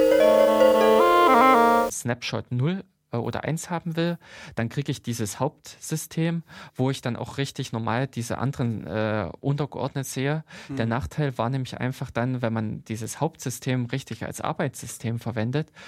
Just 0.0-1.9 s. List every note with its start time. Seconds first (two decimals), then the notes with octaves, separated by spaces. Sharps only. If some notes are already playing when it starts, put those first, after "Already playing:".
Already playing: D#4 A#4 C5
0.11 C#5
0.20 A3 D#5
0.40 C#5
0.46 A3
0.60 C5
0.74 A3
0.81 A4
1.00 F4
1.28 C4
1.35 A#3
1.42 C4
1.55 A#3